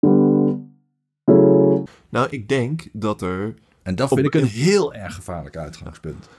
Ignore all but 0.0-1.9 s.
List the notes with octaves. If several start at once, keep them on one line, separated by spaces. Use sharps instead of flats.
D3 G3 B3
C#3 F#3 A3 C#4 E4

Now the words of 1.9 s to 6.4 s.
Nou, ik denk dat er En dat Op- vind ik een heel erg gevaarlijk uitgangspunt.